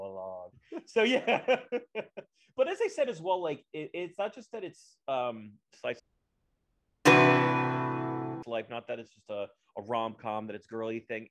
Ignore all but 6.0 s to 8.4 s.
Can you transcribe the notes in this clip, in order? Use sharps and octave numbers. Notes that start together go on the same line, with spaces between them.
A2 C3 E3 D4 F#4 B4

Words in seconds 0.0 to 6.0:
along. So yeah, but as I said as well, like it, it's not just that it's um slice